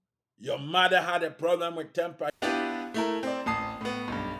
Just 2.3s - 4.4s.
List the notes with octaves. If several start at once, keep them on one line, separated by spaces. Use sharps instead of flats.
B3 D4 E4 F4 G4 B4
A3 E4 A#4
C4 D5
A1 A5 D#6 C7
A2 B3
B1 G2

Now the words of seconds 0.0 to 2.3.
Your mother had a problem with temper